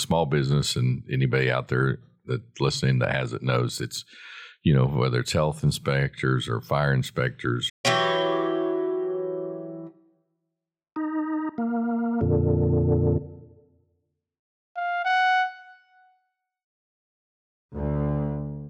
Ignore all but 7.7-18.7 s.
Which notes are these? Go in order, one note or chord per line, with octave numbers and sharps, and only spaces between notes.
E3 F#3 G4 C#5
D#4
A#3
F2 A#2 D3
F5
F#5
D2